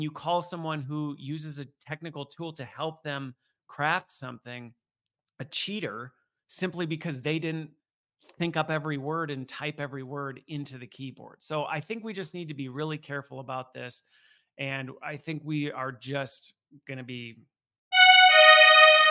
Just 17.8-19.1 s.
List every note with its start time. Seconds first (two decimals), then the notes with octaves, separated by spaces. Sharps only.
17.91 F#5
18.28 D#5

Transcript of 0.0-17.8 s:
you call someone who uses a technical tool to help them craft something a cheater simply because they didn't think up every word and type every word into the keyboard. So I think we just need to be really careful about this. And I think we are just going to be